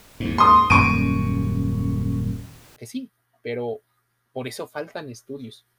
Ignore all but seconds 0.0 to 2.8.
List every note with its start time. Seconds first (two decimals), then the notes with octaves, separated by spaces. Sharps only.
0.20 D#2 G#2
0.38 C6 D#6
0.70 D#1 F#2 C#6 D7 D#7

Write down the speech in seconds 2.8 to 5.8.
que sí, pero por eso faltan estudios.